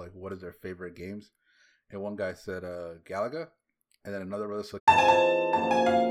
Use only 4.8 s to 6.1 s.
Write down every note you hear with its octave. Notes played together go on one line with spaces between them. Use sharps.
E3 G#3 C4 F4 A5
G#5
A5
F#2 D3 F3 A#3 A5
G#5
F5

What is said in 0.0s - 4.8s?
like what is their favorite games, and one guy said uh Galaga, and then another wrestler